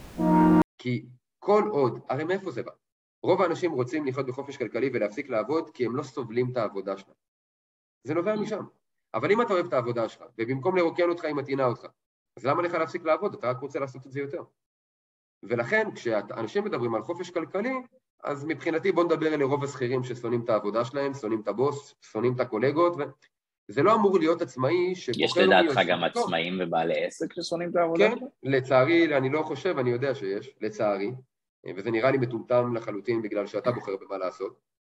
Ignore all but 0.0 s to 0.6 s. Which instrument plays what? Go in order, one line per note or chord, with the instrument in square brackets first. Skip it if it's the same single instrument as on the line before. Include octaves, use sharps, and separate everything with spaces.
[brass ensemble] F3 A#3 D#4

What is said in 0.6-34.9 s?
כי כל עוד, הרי מאיפה זה בא? רוב האנשים רוצים לחיות בחופש כלכלי ולהפסיק לעבוד כי הם לא סובלים את העבודה שלהם. זה נובע משם. אבל אם אתה אוהב את העבודה שלך, ובמקום לרוקן אותך היא מטעינה אותך, אז למה לך להפסיק לעבוד? אתה רק רוצה לעשות את זה יותר. ולכן כשאנשים מדברים על חופש כלכלי, אז מבחינתי בוא נדבר אלה רוב השכירים ששונאים את העבודה שלהם, שונאים את הבוס, שונאים את הקולגות, וזה לא אמור להיות עצמאי שבוחר... יש לדעתך גם עצמאים ובעלי עסק ששונאים את העבודה? כן, לצערי, אני לא חושב, אני יודע שיש, לצערי, וזה נראה לי מטומטם לחלוטין בגלל שאתה בוחר במה לעשות,